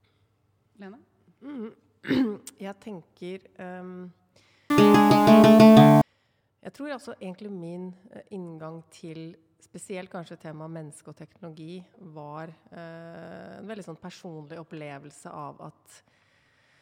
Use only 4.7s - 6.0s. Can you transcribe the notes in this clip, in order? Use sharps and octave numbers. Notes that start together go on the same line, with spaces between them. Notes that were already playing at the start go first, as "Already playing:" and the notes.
Already playing: D4
G#3
G#4
G#3
A3
A3
A3
D3